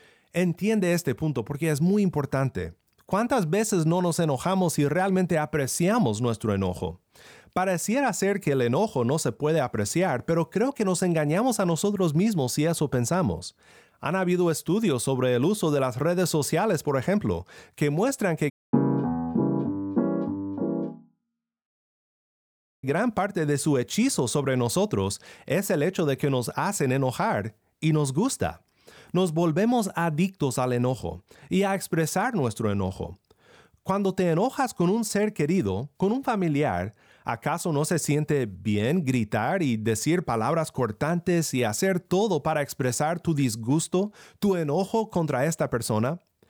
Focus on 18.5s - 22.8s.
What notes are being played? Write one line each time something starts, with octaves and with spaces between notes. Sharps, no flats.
C#3 E3 G3 A#3
E2
C#3 E3 G3 A#3
G2
E3 G3 A#3 C#4
G2
E3 G3 A#3 C#4